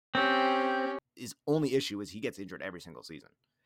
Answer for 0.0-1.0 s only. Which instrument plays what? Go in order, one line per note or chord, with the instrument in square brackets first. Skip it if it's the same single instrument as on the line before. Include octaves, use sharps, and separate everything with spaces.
[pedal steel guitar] C4 [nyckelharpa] C#4 G4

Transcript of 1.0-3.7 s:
His only issue is he gets injured every single season.